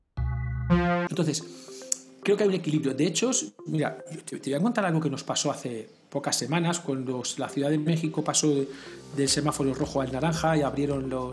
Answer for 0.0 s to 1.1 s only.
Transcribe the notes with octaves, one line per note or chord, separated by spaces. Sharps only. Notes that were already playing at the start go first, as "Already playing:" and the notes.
C#2 B2
F3